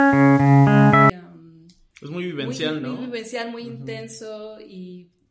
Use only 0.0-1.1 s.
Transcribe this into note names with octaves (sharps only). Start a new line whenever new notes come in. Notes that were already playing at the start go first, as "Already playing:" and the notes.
Already playing: C#4
C#3
C#3
G#3
C#3 E5